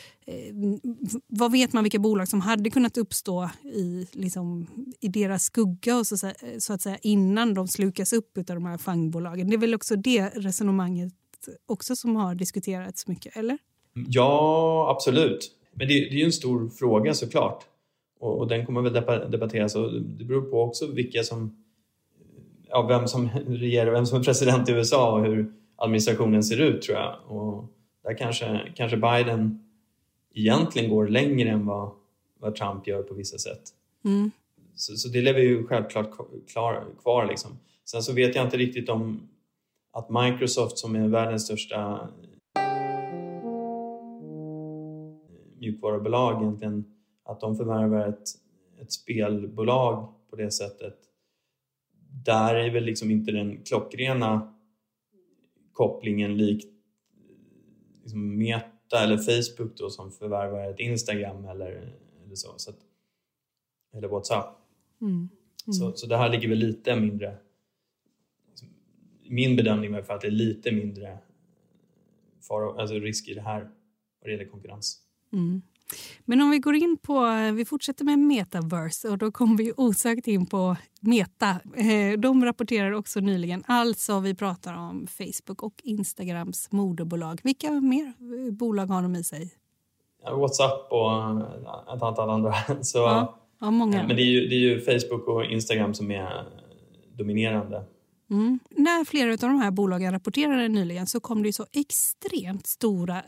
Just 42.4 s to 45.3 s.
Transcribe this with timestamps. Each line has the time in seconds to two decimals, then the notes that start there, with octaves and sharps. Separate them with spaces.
42.56 C#3 G4
43.10 F3
43.43 A#3
44.21 D#3